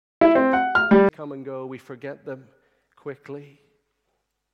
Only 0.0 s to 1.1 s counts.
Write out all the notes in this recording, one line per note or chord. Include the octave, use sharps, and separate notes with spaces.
E4
C4
F#5
F6
G3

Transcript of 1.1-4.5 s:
come and go. We forget them quickly.